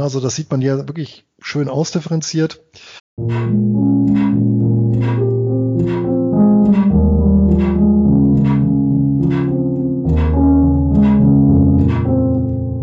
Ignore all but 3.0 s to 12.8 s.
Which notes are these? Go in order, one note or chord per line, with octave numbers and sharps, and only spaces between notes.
A#2
G#3
C#4
G#3
A#2
A#2
C4
G4
C4
F3
C4
G#3
G3
D#2
G3
F3
G#3
C#3
C#3
C#3
C#3
F3
C4
C4
D#2
C#4
C#3
G#3
C#3
F2
A#2
C4
C4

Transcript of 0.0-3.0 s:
Also das sieht man hier wirklich schön ausdifferenziert.